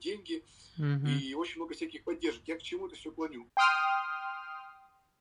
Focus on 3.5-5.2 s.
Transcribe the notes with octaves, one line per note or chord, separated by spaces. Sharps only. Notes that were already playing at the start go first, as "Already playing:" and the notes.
G5 C6 D#6 F6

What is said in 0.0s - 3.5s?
деньги, угу. и очень много всяких поддержек. Я к чему это все клоню?